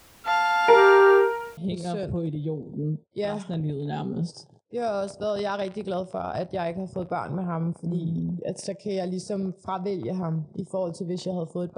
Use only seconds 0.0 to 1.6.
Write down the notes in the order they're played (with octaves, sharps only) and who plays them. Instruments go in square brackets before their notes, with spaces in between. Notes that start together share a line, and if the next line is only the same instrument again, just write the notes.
[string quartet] F5 A5 F6
[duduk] G4 [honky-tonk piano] A#4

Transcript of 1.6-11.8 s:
100%. hænger på idioten Ja. resten af livet nærmest. Det har også været, jeg er rigtig glad for, at jeg ikke har fået børn med ham, fordi Mm. at så kan jeg ligesom fravælge ham, i forhold til hvis jeg havde fået et